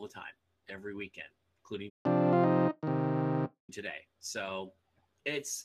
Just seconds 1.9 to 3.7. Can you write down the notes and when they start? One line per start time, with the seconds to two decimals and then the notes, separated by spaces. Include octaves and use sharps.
2.05 C3 F3 D4
2.33 F4
2.44 D#4
2.83 C3 D#3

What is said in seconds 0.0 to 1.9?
the time every weekend including